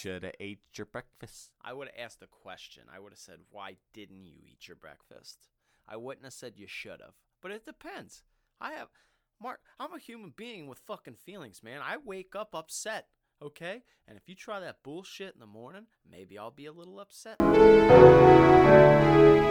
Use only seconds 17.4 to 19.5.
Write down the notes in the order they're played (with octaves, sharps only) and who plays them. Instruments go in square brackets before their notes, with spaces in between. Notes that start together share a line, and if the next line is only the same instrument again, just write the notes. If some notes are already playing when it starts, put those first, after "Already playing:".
Already playing: [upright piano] E3 G#3 C#4 E4 B4
[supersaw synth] A4
[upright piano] E2 C#3 E3 B3 [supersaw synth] F#4
[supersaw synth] E4
[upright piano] D3 A3 D4 [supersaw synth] E4
[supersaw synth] G#4